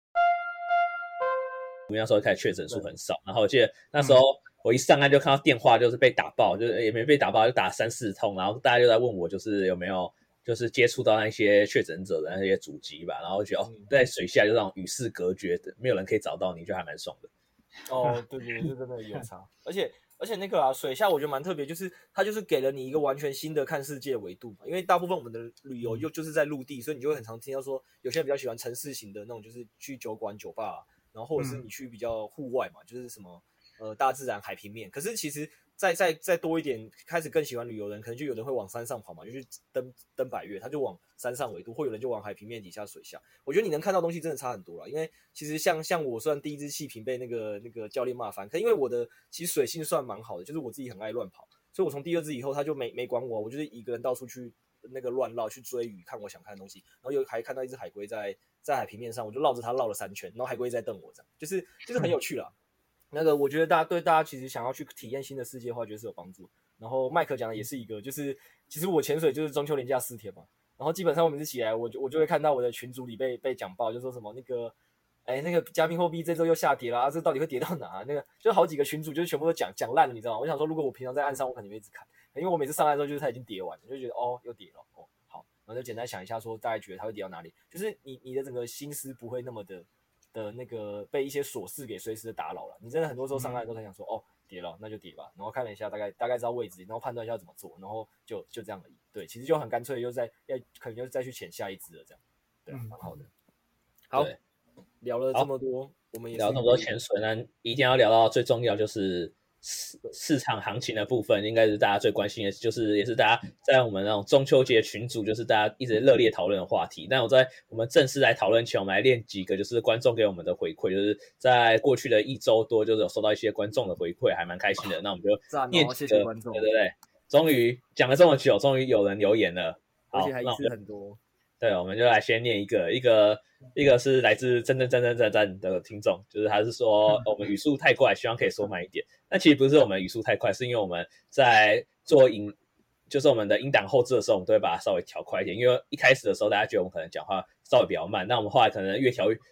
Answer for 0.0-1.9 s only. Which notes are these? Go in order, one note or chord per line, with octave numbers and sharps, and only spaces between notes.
F5
F5
C5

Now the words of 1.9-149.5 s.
因为那时候开始确诊数很少，然后我记得那时候我一上岸就看到电话就是被打爆，就是也没被打爆，就打三四通，然后大家就在问我就是有没有。就是接触到那些确诊者的那些足迹吧，然后觉得哦，在水下就那种与世隔绝的，没有人可以找到你，就还蛮爽的。哦， 对对对，这真的有差。而且而且那个啊，水下我觉得蛮特别，就是它就是给了你一个完全新的看世界维度嘛。因为大部分我们的旅游又就是在陆地，所以你就会很常听到说，有些人比较喜欢城市型的那种，就是去酒馆、酒吧，然后或者是你去比较户外嘛，就是什么呃大自然、海平面。可是其实。再再再多一点，开始更喜欢旅游人，可能就有人会往山上跑嘛，就去登登百岳，他就往山上纬度，或有人就往海平面底下水下。我觉得你能看到东西真的差很多了，因为其实像像我算第一支气瓶被那个那个教练骂翻，可因为我的其实水性算蛮好的，就是我自己很爱乱跑，所以我从第二支以后他就没没管我，我就是一个人到处去那个乱绕去追鱼，看我想看的东西，然后又还看到一只海龟在在海平面上，我就绕着它绕了三圈，然后海龟在瞪我，这样就是就是很有趣了。那个，我觉得大家对大家其实想要去体验新的世界的话，觉得是有帮助。然后麦克讲的也是一个，就是其实我潜水就是中秋连假四天嘛，然后基本上我每次起来，我就我就会看到我的群组里被被讲爆，就说什么那个，哎，那个加密货币这周又下跌了啊，这到底会跌到哪？那个就好几个群组就是全部都讲讲烂了，你知道吗？我想说，如果我平常在岸上，我肯定会一直看，因为我每次上岸之后就是它已经跌完了，就觉得哦又跌了哦好，然后就简单想一下说大概觉得它会跌到哪里，就是你你的整个心思不会那么的。的那个被一些琐事给随时的打扰了，你真的很多时候上来都很想说，嗯、哦，跌了那就跌吧，然后看了一下大概大概知道位置，然后判断一下怎么做，然后就就这样而已。对，其实就很干脆，又再要可能就再去潜下一只了，这样，对，蛮、嗯、好的。好，聊了这么多，我们也聊那么多潜水，呢一定要聊到最重要就是。市市场行情的部分，应该是大家最关心的，就是也是大家在我们那种中秋节群组，就是大家一直热烈讨论的话题。那我在我们正式来讨论前，我们来练几个，就是观众给我们的回馈，就是在过去的一周多，就是有收到一些观众的回馈，还蛮开心的。那我们就念几个观众，对对对，终于讲了这么久，终于有人留言了，而且还一次很多。对，我们就来先念一个，一个，一个是来自真真真真真真的听众，就是他是说我们语速太快，希望可以说慢一点。那其实不是我们语速太快，是因为我们在做音，就是我们的音档后置的时候，我们都会把它稍微调快一点。因为一开始的时候，大家觉得我们可能讲话稍微比较慢，那我们后来可能越调